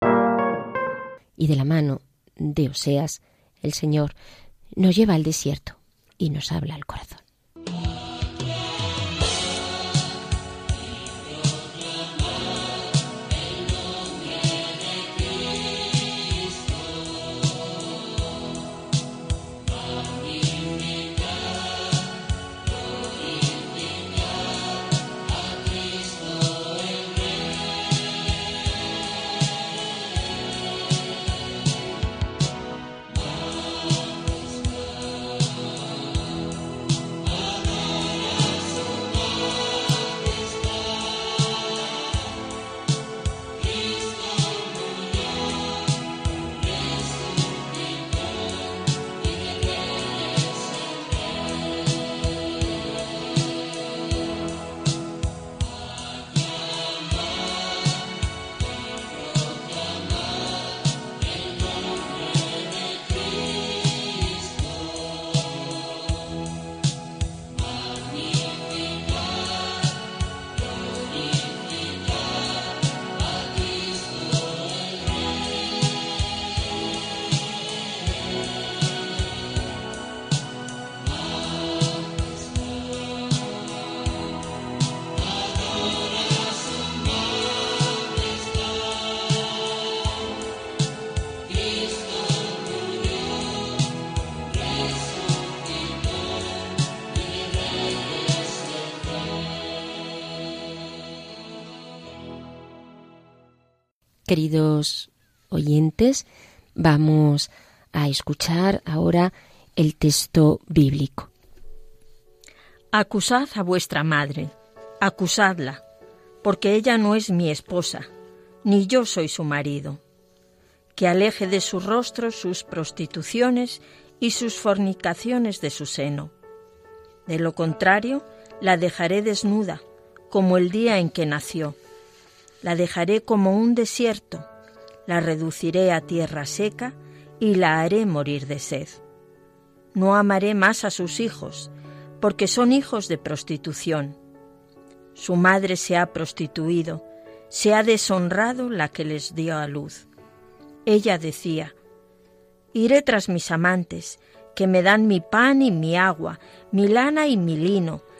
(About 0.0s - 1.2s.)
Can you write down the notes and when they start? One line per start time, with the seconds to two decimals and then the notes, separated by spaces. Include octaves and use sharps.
0.02 A#2 G3 A#3 E5
0.39 C#5
0.75 C5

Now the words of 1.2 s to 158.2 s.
y de la mano de Oseas, el Señor nos lleva al desierto y nos habla al corazón. Queridos oyentes, vamos a escuchar ahora el texto bíblico. Acusad a vuestra madre, acusadla, porque ella no es mi esposa, ni yo soy su marido. Que aleje de su rostro sus prostituciones y sus fornicaciones de su seno. De lo contrario, la dejaré desnuda, como el día en que nació. La dejaré como un desierto, la reduciré a tierra seca y la haré morir de sed. No amaré más a sus hijos, porque son hijos de prostitución. Su madre se ha prostituido, se ha deshonrado la que les dio a luz. Ella decía, Iré tras mis amantes, que me dan mi pan y mi agua, mi lana y mi lino,